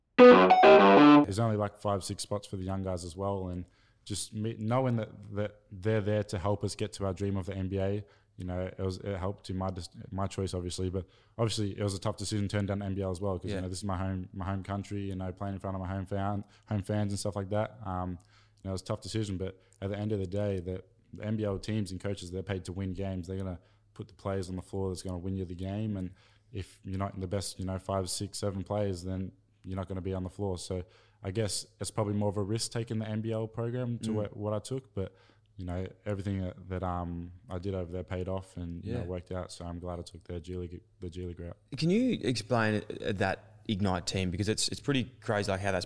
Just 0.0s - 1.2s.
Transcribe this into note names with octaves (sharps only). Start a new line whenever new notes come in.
B3
F#2
F#5
G4 D#5
G2
D3